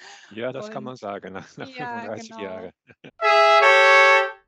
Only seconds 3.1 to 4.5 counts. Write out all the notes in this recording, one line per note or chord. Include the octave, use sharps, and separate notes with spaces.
G#4 E5
G4 A4 C#5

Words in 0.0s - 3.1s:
Ja, das und, kann man sagen, nach, nach ja, 35 genau. Jahren.